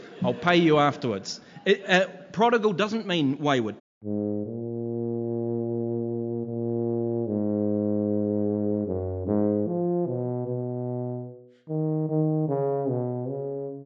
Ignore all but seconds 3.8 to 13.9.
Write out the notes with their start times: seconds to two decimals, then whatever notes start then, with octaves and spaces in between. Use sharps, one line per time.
4.04 G#2
4.45 A#2
6.45 A#2
7.27 G#2
8.87 F#2
9.27 G#2
9.67 F3
10.07 B2
10.47 B2
11.68 D#3
12.09 D#3
12.48 C#3
12.89 B2
13.29 C#3